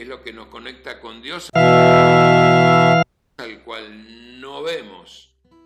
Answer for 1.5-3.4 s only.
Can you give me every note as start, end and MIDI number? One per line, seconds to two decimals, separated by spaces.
1.56 2.93 47
1.56 3.02 52
1.56 2.93 76
1.56 3.02 77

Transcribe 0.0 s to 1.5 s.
es lo que nos conecta con Dios